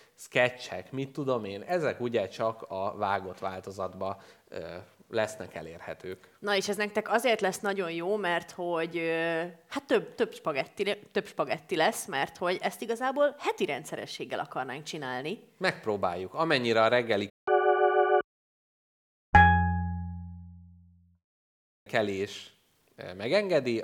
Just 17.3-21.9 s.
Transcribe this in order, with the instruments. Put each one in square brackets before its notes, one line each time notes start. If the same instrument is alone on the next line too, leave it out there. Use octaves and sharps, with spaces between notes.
[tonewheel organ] F#4 G#4 D5 F#5
[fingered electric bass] F2 [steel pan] G#5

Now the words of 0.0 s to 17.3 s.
sketchek, mit tudom én, ezek ugye csak a vágott változatba lesznek elérhetők. Na és ez nektek azért lesz nagyon jó, mert hogy hát több, több, spagetti, több spagetti lesz, mert hogy ezt igazából heti rendszerességgel akarnánk csinálni. Megpróbáljuk. Amennyire a reggeli